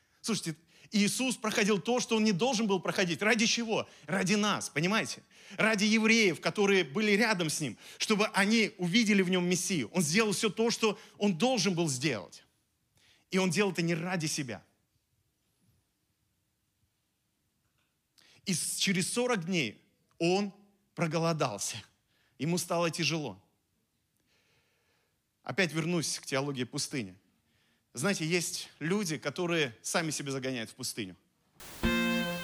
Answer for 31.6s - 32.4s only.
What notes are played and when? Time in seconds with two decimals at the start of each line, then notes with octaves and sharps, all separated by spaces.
31.83 F3 A#3 C5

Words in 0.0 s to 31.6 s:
Слушайте, Иисус проходил то, что Он не должен был проходить. Ради чего? Ради нас, понимаете? Ради евреев, которые были рядом с Ним, чтобы они увидели в Нем Мессию. Он сделал все то, что Он должен был сделать. И Он делал это не ради себя. И через 40 дней Он проголодался. Ему стало тяжело. Опять вернусь к теологии пустыни. Знаете, есть люди, которые сами себя загоняют в пустыню